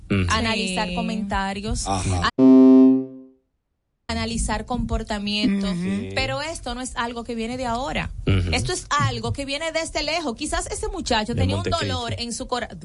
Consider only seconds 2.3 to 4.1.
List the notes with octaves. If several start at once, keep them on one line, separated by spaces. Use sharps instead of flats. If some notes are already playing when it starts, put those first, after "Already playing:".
C3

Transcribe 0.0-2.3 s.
Analizar Sí. comentarios, Ajá.